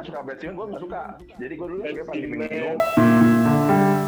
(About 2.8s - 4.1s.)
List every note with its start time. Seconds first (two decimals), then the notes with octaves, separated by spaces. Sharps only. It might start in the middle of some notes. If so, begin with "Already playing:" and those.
Already playing: E5
2.97 A#2
3.21 A#2
3.45 D3
3.69 G3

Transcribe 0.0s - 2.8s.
suka Pepsi Man gua nggak suka. Jadi gua dulu Pepsi Pandemonium.